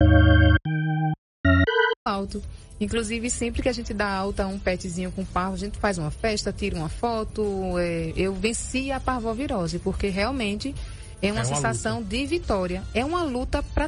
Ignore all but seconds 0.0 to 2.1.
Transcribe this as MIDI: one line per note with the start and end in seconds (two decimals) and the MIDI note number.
0.01 0.57 39
0.01 0.57 44
0.01 0.57 63
0.01 0.57 73
0.01 0.57 77
0.01 0.57 91
0.65 1.13 51
0.65 1.13 79
1.45 1.64 41
1.45 1.64 61
1.45 1.64 76
1.45 1.64 89
1.45 1.64 94
1.67 1.93 69
1.67 1.93 70
1.67 1.93 83
1.67 1.93 90
1.67 1.93 91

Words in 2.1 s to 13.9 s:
alto. Inclusive, sempre que a gente dá alta a um petzinho com parvo, a gente faz uma festa, tira uma foto. É, eu venci a parvovirose, porque realmente é uma, É uma sensação de vitória. É uma luta para